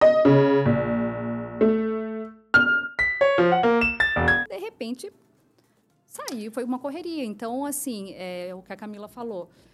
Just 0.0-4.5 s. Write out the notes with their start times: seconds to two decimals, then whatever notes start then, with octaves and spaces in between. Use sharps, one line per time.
0.01 D#5
0.25 C#3
0.66 A#1
1.61 A3
2.54 F6
2.99 B6
3.21 C#5
3.38 F3
3.52 F#5
3.63 A#3
3.81 E7
4.00 A6
4.16 E1
4.28 G#6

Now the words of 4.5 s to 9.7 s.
De repente, saiu. Foi uma correria. Então, assim, é o que a Camila falou